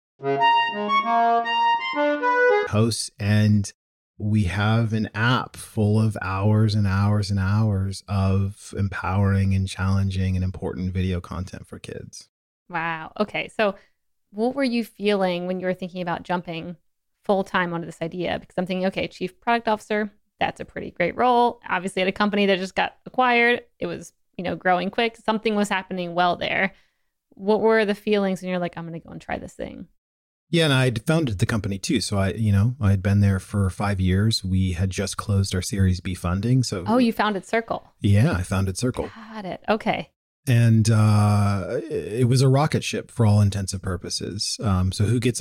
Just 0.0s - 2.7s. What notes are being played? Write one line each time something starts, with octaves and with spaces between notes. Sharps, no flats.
C#3
A#5
G#3
C#6
A#3
A#5
C6
D4
B4
G#4